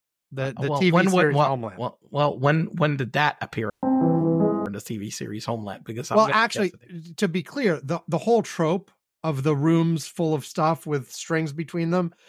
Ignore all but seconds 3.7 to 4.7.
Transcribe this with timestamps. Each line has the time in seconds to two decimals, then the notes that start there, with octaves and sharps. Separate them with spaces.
3.83 C4
4.01 E3
4.21 E3
4.40 G#3